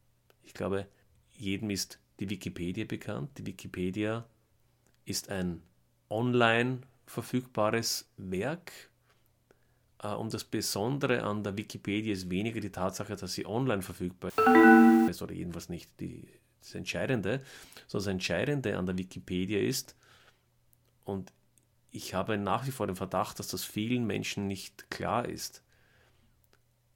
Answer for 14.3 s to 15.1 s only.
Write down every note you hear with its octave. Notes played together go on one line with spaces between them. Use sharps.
A4
B3
E4
A#3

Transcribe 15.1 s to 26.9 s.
ist oder jedenfalls nicht die, das Entscheidende, sondern das Entscheidende an der Wikipedia ist, und ich habe nach wie vor den Verdacht, dass das vielen Menschen nicht klar ist.